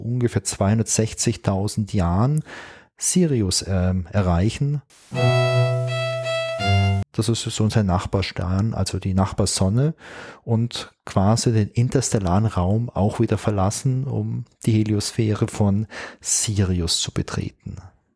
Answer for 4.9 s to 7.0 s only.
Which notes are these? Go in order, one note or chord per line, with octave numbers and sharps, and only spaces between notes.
B2 E5
E5
E5
G2 F5